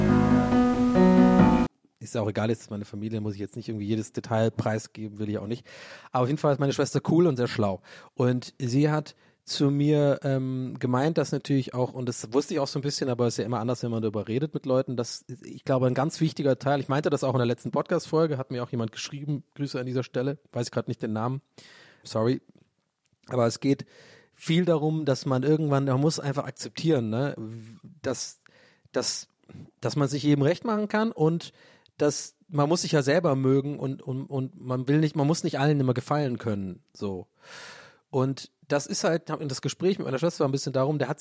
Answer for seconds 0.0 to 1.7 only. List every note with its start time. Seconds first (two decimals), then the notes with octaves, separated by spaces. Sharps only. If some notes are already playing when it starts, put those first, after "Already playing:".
Already playing: G#1
0.09 B3
0.31 B3
0.52 B3
0.74 B3
0.95 F#3
1.17 B3
1.39 A#1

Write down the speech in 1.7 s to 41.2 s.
ist auch egal, jetzt meine Familie, muss ich jetzt nicht irgendwie jedes Detail preisgeben, will ich auch nicht. Aber auf jeden Fall ist meine Schwester cool und sehr schlau. Und sie hat zu mir ähm, gemeint, dass natürlich auch, und das wusste ich auch so ein bisschen, aber es ist ja immer anders, wenn man darüber redet mit Leuten, dass ich glaube, ein ganz wichtiger Teil, ich meinte das auch in der letzten Podcast-Folge, hat mir auch jemand geschrieben, Grüße an dieser Stelle, weiß ich gerade nicht den Namen, sorry, aber es geht viel darum, dass man irgendwann, man muss einfach akzeptieren, ne, dass, dass, dass man sich eben recht machen kann und dass man muss sich ja selber mögen und, und, und man will nicht, man muss nicht allen immer gefallen können, so. Und das ist halt, das Gespräch mit meiner Schwester war ein bisschen darum, der hat